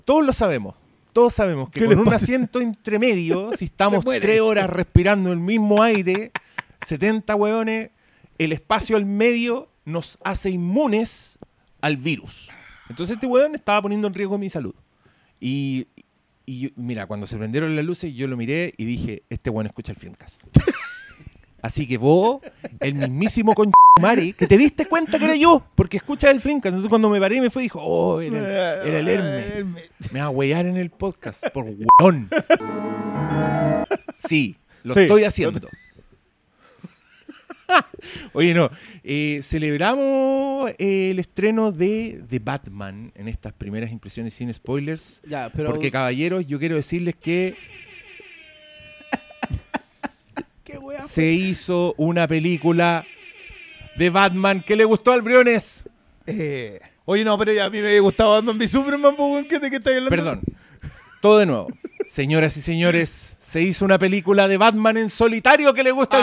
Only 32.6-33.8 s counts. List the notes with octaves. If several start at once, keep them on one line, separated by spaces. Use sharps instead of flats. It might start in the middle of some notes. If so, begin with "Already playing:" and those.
Already playing: A2 A4
G#3
A2
G#3
D#2 B4
D#3 G#3 G#5
D#2 F#5
E5
D#3 G#3 D#5